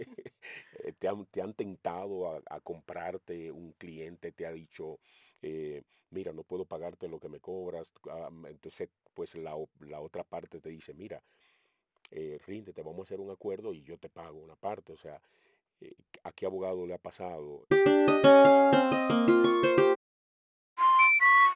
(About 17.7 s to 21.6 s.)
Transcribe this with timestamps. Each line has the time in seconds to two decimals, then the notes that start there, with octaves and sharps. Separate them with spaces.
17.71 G4
17.86 D4
18.08 D#5
18.24 C#4
18.45 F5
18.73 C4
18.92 D#5
19.10 A#3
19.28 F4
19.44 C#6
19.63 C5
19.78 G4
20.79 C6
20.99 D7
21.21 C#6 B6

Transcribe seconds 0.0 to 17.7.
Eh, te, han, te, han, tentado a, a, comprarte un cliente, te ha dicho, eh, mira, no puedo pagarte lo que me cobras. Ah, entonces, pues la, otra parte te dice, mira, eh, ríndete, vamos a hacer un acuerdo y yo te pago una parte. O sea, eh, ¿a qué abogado le ha pasado?